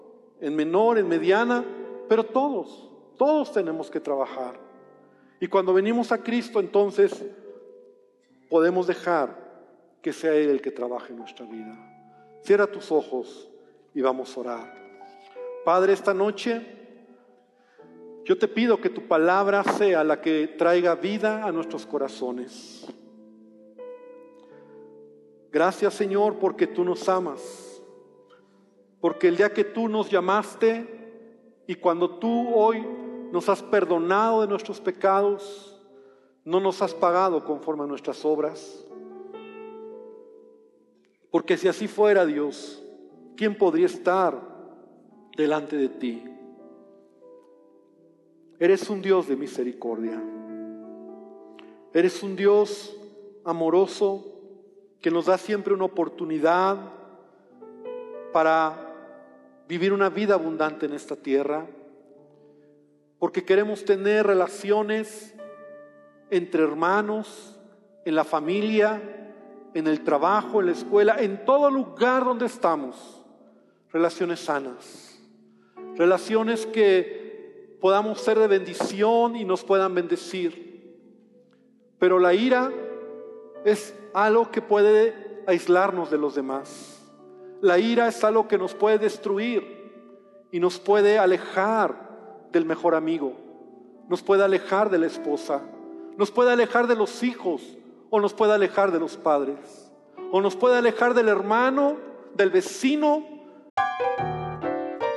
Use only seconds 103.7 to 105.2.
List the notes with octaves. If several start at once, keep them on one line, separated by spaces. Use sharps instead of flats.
F#5 G5 C6 D6 G#6
B4 C5 G5
D#1 F#4 G5
D4 E4 F#4 C5 E5
A#4 C5 D5 A#5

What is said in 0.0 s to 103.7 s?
en menor, en mediana, pero todos, todos tenemos que trabajar. Y cuando venimos a Cristo, entonces podemos dejar que sea Él el que trabaje en nuestra vida. Cierra tus ojos y vamos a orar. Padre, esta noche yo te pido que tu palabra sea la que traiga vida a nuestros corazones. Gracias Señor porque tú nos amas. Porque el día que tú nos llamaste y cuando tú hoy nos has perdonado de nuestros pecados, no nos has pagado conforme a nuestras obras. Porque si así fuera Dios, ¿quién podría estar delante de ti? Eres un Dios de misericordia. Eres un Dios amoroso que nos da siempre una oportunidad para vivir una vida abundante en esta tierra porque queremos tener relaciones entre hermanos, en la familia, en el trabajo, en la escuela, en todo lugar donde estamos. Relaciones sanas. Relaciones que podamos ser de bendición y nos puedan bendecir. Pero la ira es algo que puede aislarnos de los demás. La ira es algo que nos puede destruir y nos puede alejar del mejor amigo, nos puede alejar de la esposa, nos puede alejar de los hijos o nos puede alejar de los padres, o nos puede alejar del hermano, del vecino,